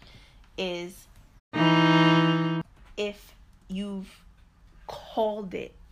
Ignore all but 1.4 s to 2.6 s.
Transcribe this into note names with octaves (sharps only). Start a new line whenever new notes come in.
E3 D#4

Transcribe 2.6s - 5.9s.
if you've called it